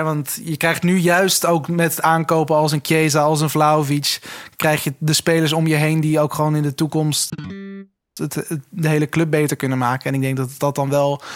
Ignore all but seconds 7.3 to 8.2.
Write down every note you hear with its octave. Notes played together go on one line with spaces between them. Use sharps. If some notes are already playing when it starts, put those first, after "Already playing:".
D#3
D3
F#2
G3